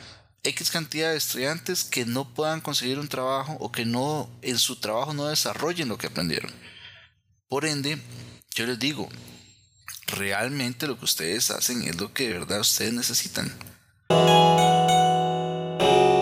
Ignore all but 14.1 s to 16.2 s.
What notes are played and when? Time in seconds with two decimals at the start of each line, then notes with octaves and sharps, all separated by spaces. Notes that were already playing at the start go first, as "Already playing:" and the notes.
Already playing: F#2 E3 G#3
14.27 G#5
14.58 F#5
14.89 F#5
15.80 C#2 C#3 F#3